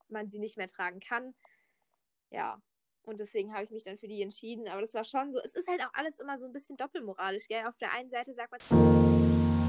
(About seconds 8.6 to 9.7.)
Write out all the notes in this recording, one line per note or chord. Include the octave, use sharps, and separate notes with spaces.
F2 D#3 A#3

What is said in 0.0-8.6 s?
man sie nicht mehr tragen kann. Ja, und deswegen habe ich mich dann für die entschieden. Aber das war schon so. Es ist halt auch alles immer so ein bisschen doppelmoralisch, gell? Auf der einen Seite sagt man